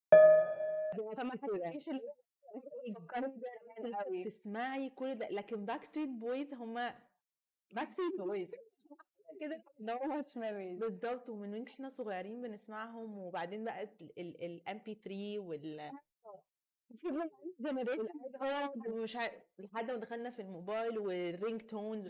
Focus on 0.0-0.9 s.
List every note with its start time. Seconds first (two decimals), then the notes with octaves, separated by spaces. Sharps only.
0.12 D#5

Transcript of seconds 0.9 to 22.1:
فما قوي. تسمعي كل ده. لكن Backstreet Boys هما Backstreet Boys كده so much memories. بالظبط. ومن وين إحنا صغيرين بنسمعهم وبعدين بقى ال MP3 وال فضلوا generation مش عارف لحد ما دخلنا في الموبايل وال ringtones.